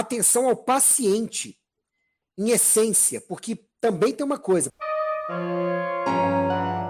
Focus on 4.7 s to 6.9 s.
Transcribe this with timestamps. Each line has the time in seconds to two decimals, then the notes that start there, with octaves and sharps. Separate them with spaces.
4.81 D5 D#5
5.29 F3 F4 C#5
6.06 G2 F3 C#4 A#5
6.50 C#3 E3 D4 F#5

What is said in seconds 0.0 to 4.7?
atenção ao paciente, em essência, porque também tem uma coisa,